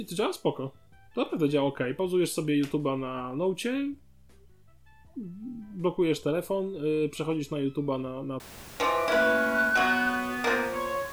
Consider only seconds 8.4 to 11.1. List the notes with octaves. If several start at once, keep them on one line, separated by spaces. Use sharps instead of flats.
E3 F3 B4 D#5 D6
A3 A#3 C#4 E4 B4 F#6
F#3 B3 F#4
F3 A#3
C#5 C6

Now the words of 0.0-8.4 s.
to działa spoko. To naprawdę działa ok. Pauzujesz sobie YouTube'a na Nocie, blokujesz telefon, y, przechodzisz na YouTube'a na, na